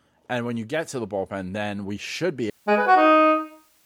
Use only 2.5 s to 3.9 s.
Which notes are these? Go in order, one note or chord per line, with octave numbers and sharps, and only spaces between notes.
G#3
B4
F#4
D#4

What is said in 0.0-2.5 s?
And when you get to the bullpen, then we should be